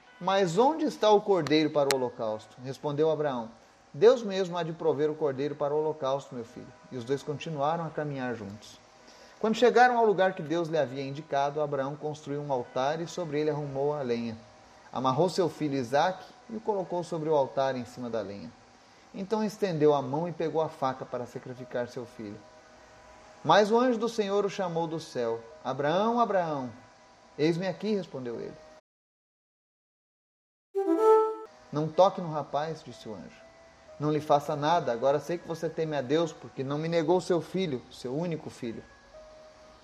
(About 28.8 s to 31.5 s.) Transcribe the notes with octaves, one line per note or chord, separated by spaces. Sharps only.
G4
E4
A4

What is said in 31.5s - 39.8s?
Não toque no rapaz, disse o anjo. não lhe faça nada. Agora sei que você teme a Deus, porque não me negou seu filho, seu único filho.